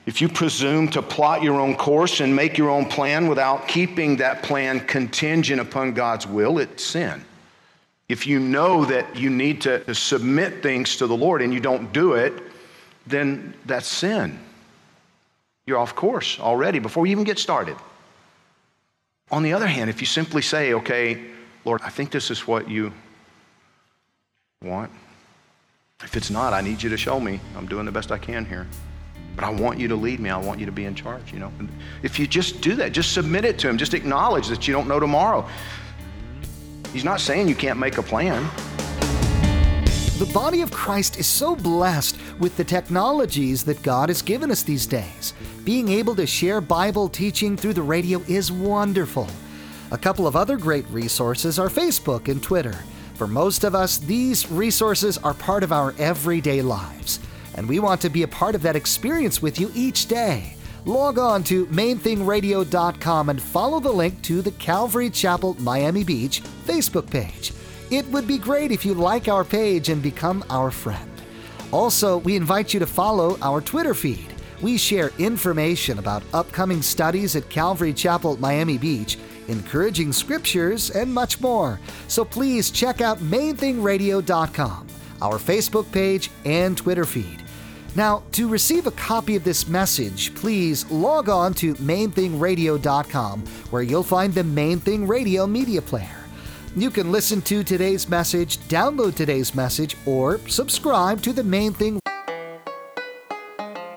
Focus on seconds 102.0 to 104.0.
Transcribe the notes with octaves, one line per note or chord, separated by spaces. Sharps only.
G4
E3
C#5
B4
G#4
G#3
F3